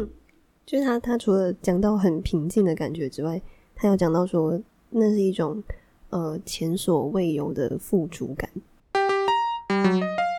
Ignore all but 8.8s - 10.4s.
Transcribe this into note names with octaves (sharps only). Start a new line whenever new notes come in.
G4
G4
A#5
G3
F#3
D#5
F5